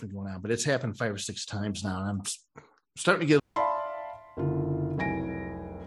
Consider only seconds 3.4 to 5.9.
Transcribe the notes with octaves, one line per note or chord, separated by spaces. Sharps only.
D5 E5 F5 A5 B5 C6
F#1 D3 F4
F1 C2 F#3 G#5 A#6 D7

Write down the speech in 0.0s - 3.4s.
been going on, but it's happened five or six times now, and I'm starting to get